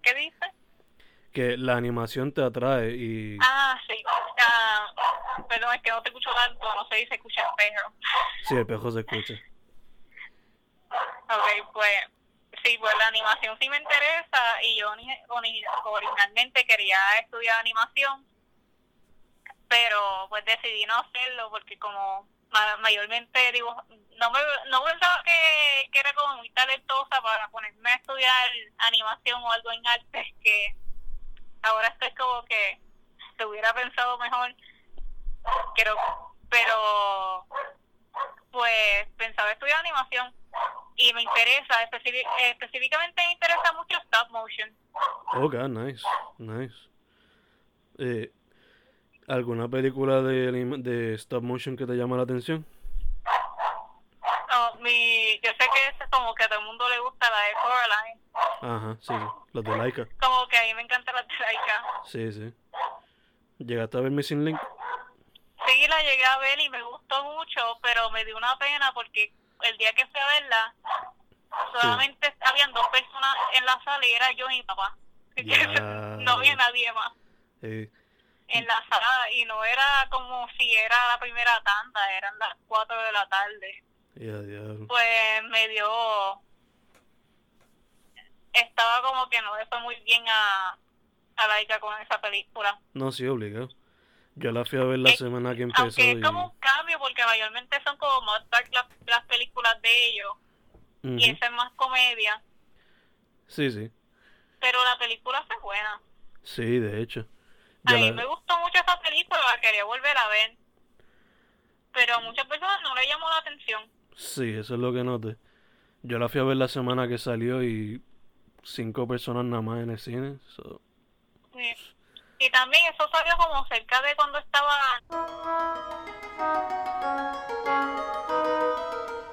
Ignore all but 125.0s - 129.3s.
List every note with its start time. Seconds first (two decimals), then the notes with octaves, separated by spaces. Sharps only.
125.12 E4 D#5
125.28 C#6
125.44 E4 D#5
125.59 D#5
125.75 D#5
125.91 A#5
126.07 G#4
126.23 G#4
126.39 D#4 F#4
126.54 F#4
126.70 F#4
126.86 F#4
127.02 C#4 C#5
127.18 G#5
127.33 C#5
127.49 A#4
127.66 C#4 G#4
127.82 D#5
127.97 D#5
128.14 D#5
128.29 D#4 B4
128.44 B4
128.60 B4
128.77 E5
128.92 A#4
129.08 A#4